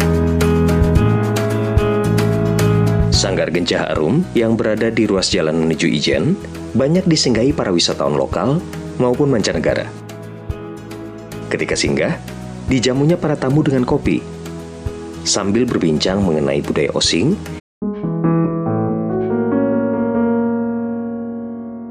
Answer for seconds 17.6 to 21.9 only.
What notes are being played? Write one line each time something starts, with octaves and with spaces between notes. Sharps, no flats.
G#3
E3
E3
E3
A2
A2
F#4
A#3
C#4
A#3
A#3
A#3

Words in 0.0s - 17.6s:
Gencah Arum yang berada di ruas jalan menuju Ijen banyak disinggahi para wisatawan lokal maupun mancanegara. Ketika singgah, dijamunya para tamu dengan kopi. Sambil berbincang mengenai budaya Osing,